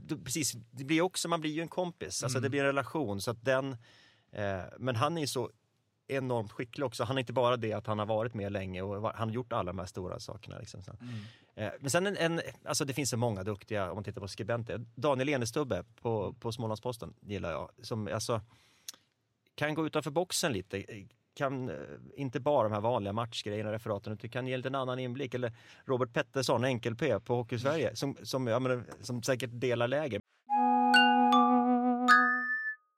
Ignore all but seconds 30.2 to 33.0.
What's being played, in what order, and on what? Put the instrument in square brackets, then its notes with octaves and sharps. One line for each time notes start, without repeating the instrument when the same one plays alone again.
[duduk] B3 [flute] G#5
[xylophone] F#6 F7
D6
[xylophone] D#6 F#6 G#6 [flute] A6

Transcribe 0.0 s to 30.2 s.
precis, det blir också, man blir ju en kompis. Alltså det blir en relation. Så att den, eh, men han är ju så enormt skicklig också. Han är inte bara det att han har varit med länge och han har gjort alla de här stora sakerna. Liksom. Eh, men sen en, en, alltså det finns så många duktiga, om man tittar på skribenter. Daniel Enestubbe på, på Smålandsposten gillar jag. Som, alltså, kan gå utanför boxen lite. Kan eh, inte bara de här vanliga matchgrejerna, referaten, utan kan ge lite en annan inblick. Eller Robert Pettersson, enkel-P på Hockeysverige, som, som, jag menar, som säkert delar läger.